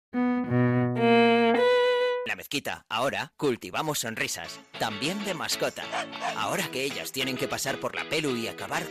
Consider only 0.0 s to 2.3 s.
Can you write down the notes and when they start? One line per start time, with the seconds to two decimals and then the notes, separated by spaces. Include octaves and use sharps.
0.14 B3
0.47 B2
1.00 A#3
1.58 B4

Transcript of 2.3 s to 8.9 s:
la mezquita, ahora, cultivamos sonrisas, también de mascota. Ahora que ellas tienen que pasar por la pelu y acabar